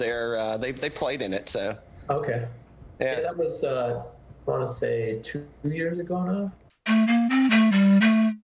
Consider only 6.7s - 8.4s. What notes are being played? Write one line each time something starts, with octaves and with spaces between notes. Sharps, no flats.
A3
A#3
C4
A3
G3
A3